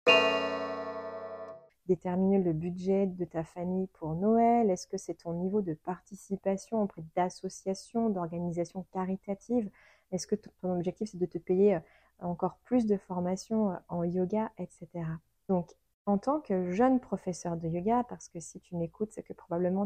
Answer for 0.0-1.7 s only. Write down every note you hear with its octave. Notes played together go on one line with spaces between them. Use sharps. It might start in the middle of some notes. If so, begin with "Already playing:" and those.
F#2 A3 C#4 B4 D#7 F7